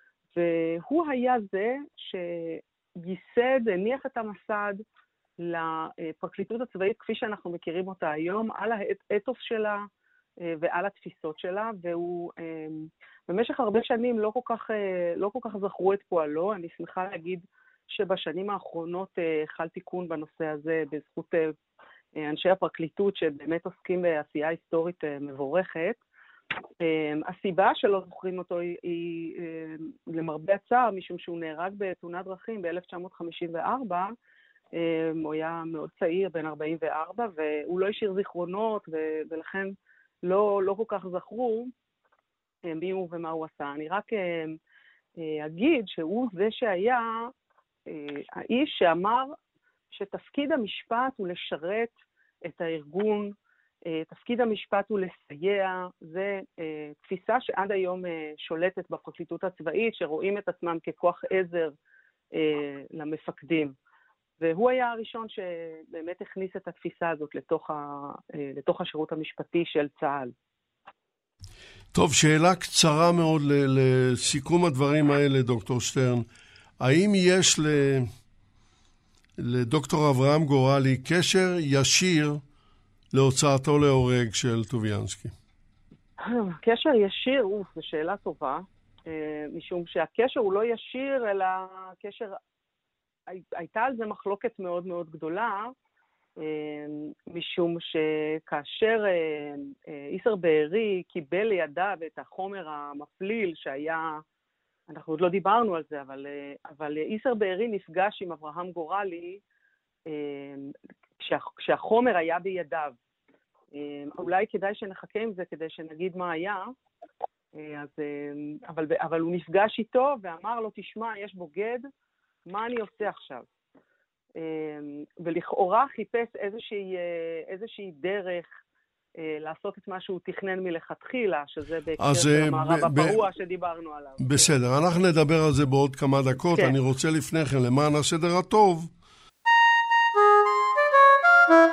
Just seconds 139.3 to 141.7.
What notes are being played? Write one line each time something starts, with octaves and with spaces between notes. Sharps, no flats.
A#5
A#5
G#4
C6
D5
C#5
F5
E4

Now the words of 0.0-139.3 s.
והוא היה זה שייסד, הניח את המסד לפרקליטות הצבאית כפי שאנחנו מכירים אותה היום, על האתוס שלה אה, ועל התפיסות שלה, והוא אה, במשך הרבה שנים לא כל כך, אה, לא כל כך זכרו את פועלו. אני שמחה להגיד שבשנים האחרונות חל תיקון בנושא הזה בזכות אנשי הפרקליטות שבאמת עוסקים בעשייה היסטורית מבורכת. אה, הסיבה שלא זוכרים אותו היא, היא אה, למרבה הצער, משום שהוא נהרג בתאונת דרכים ב-1954, אה, הוא היה מאוד צעיר, בן 44, והוא לא השאיר זיכרונות, ולכן לא, לא כל כך זכרו מי הוא ומה הוא עשה. אני רק אה, אגיד שהוא זה שהיה אה, האיש שאמר שתפקיד המשפט הוא לשרת את הארגון, תפקיד המשפט הוא לסייע, זו אה, תפיסה שעד היום אה, שולטת בפרקליטות הצבאית, שרואים את עצמם ככוח עזר אה, למפקדים. והוא היה הראשון שבאמת הכניס את התפיסה הזאת לתוך, ה, אה, לתוך השירות המשפטי של צה"ל. טוב, שאלה קצרה מאוד לסיכום הדברים האלה, דוקטור שטרן. האם יש. לדוקטור אברהם גורלי קשר ישיר להוצאתו להורג של טוביאנסקי? קשר ישיר, אוף, זו שאלה טובה, אה, משום שהקשר הוא לא ישיר, אלא קשר... הי- הייתה על זה מחלוקת מאוד מאוד גדולה, אה, משום שכאשר אה, איסר בארי קיבל לידיו את החומר המפליל שהיה, אנחנו עוד לא דיברנו על זה, אבל, אבל איסר בארי נפגש עם אברהם גורלי כשהחומר היה בידיו. אה, אולי כדאי שנחכה עם זה כדי שנגיד מה היה. אה, אז, אה, אבל, אבל הוא נפגש איתו ואמר לו, תשמע, יש בוגד, מה אני עושה עכשיו? ולכאורה חיפש איזושהי, אה, איזושהי דרך אה, לעשות את מה שהוא תכנן מלכתחילה, שזה בהקשר אז, של המערב הפרוע שדיברנו עליו. בסדר, אנחנו נדבר על זה בעוד כמה דקות. כן. אני רוצה לפני כן, למען הסדר הטוב,